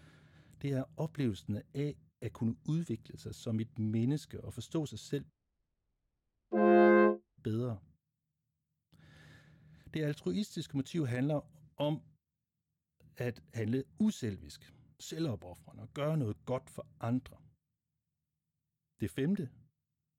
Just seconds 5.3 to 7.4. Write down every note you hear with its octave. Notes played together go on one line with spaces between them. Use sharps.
G#3 F4 C5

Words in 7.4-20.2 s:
bedre. Det altruistiske motiv handler om at handle uselvisk, selvopoffrende og gøre noget godt for andre. Det femte,